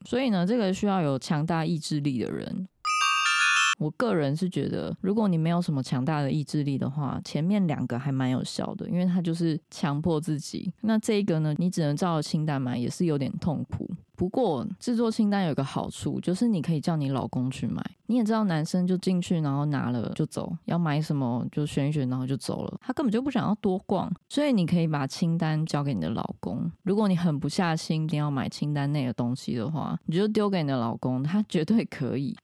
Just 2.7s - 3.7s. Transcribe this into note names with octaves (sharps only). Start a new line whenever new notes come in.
D#6 D7 E7
C#6 D6 G6 F7
F6 A6 D7 E7
F6 F#6 G#6 A6 D#7
E6 E7 G7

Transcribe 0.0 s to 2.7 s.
所以呢，这个需要有强大意志力的人。